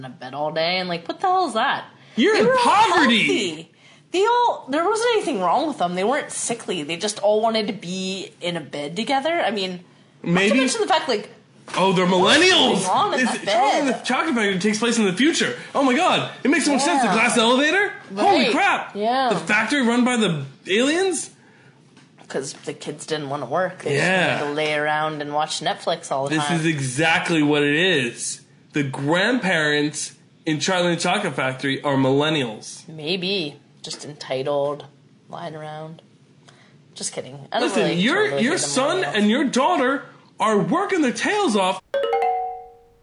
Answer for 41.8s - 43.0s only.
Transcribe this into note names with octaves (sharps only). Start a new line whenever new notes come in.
C#5
A#4
G5
F#5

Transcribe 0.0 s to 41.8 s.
in a bed all day. And like, what the hell is that? You're They in poverty. healthy. They all there wasn't anything wrong with them. They weren't sickly. They just all wanted to be in a bed together. I mean, not to Maybe mention the fact like oh they're millennials. going on It's- that Charlie and the Chocolate Factory takes place in the future. Oh my god, it makes so much sense. The Yeah. glass elevator. Holy Right. crap! Yeah. the factory run by the aliens. because the kids didn't want to work. They Yeah. just wanted to lay around and watch Netflix all the time. This time. is exactly what it is. The grandparents in Charlie and the Chocolate Factory are millennials. Maybe just entitled, lying around. Just kidding. I don't Listen, really your your son and your daughter are working their tails off